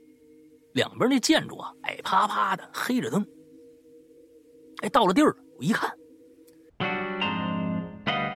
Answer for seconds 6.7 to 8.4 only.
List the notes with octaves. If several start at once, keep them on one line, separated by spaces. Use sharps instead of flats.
F#3 G3 D4 F#4
F2 G#2 G#3 D4 C5 A#5
D2 G3 B4 D#5 F5 F#5